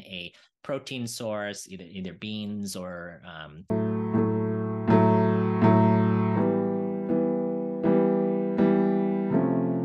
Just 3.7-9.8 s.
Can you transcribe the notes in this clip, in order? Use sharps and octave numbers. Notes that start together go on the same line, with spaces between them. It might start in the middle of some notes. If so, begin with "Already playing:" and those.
Already playing: A2 F#3 A3
A2 F#3 A3
A2 F#3 A3
A2 F#3 A3
E3 G3 B3
E3 G3 B3
E3 G3 B3
E3 G3 B3
C3 F3 A3 C#4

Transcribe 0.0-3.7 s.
a protein source, either either beans or um,